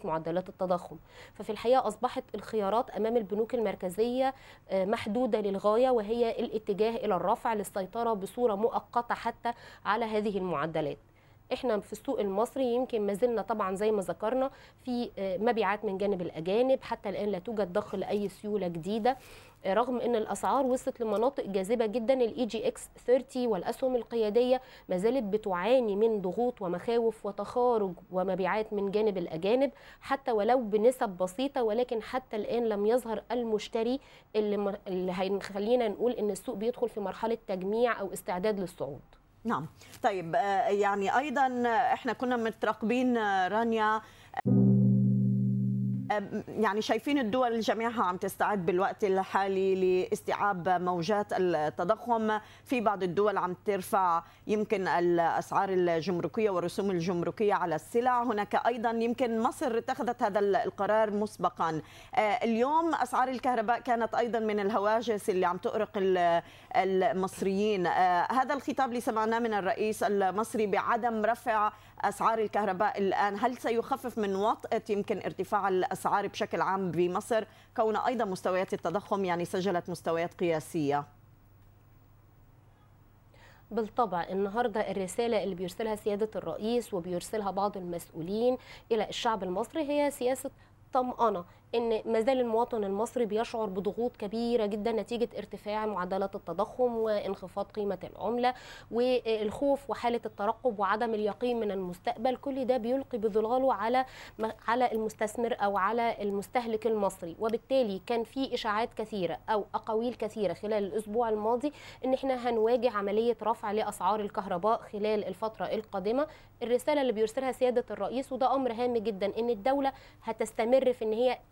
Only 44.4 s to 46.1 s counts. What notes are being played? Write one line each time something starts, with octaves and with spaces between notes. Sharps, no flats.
B2 G3 B3 C4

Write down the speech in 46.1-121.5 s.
يعني شايفين الدول جميعها عم تستعد بالوقت الحالي لاستيعاب موجات التضخم. في بعض الدول عم ترفع يمكن الأسعار الجمركية والرسوم الجمركية على السلع. هناك أيضا يمكن مصر اتخذت هذا القرار مسبقا. آه، اليوم أسعار الكهرباء كانت أيضا من الهواجس اللي عم تؤرق ال- المصريين. آه، هذا الخطاب اللي سمعناه من الرئيس المصري بعدم رفع أسعار الكهرباء الآن. هل سيخفف من وطأة يمكن ارتفاع الأسعار بشكل عام بمصر كون أيضا مستويات التضخم يعني سجلت مستويات قياسية؟ بالطبع النهارده الرسالة اللي بيرسلها سيادة الرئيس وبيرسلها بعض المسؤولين إلى الشعب المصري هي سياسة طمأنة. إن ما زال المواطن المصري بيشعر بضغوط كبيرة جدا نتيجة ارتفاع معدلات التضخم وانخفاض قيمة العملة والخوف وحالة الترقب وعدم اليقين من المستقبل. كل ده بيلقي بظلاله على على المستثمر أو على المستهلك المصري. وبالتالي كان في إشاعات كثيرة أو أقاويل كثيرة خلال الأسبوع الماضي إن إحنا هنواجه عملية رفع لأسعار الكهرباء خلال الفترة القادمة. الرسالة اللي بيرسلها سيادة الرئيس وده أمر هام جدا إن الدولة هتستمر في إن هي